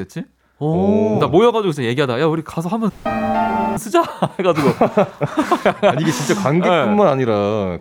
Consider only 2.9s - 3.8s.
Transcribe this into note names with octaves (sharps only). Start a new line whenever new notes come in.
A2 D#5 G5
F5 A5
G3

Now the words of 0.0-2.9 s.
됐지? 오. 나 모여가지고서 얘기하다 야 우리 가서 한번